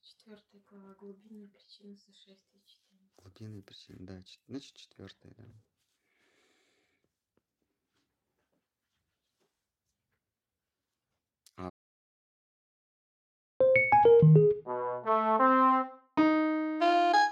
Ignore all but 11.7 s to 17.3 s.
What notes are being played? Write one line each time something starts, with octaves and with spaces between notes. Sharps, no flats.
C5
C#7
G#5
A#4
D#3
G#4
B2
A3
C4
D#4
F4
G#5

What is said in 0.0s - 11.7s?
четвертая глава, глубинная причина сошествия читания. Глубинная причина, да, значит четвертая, да. А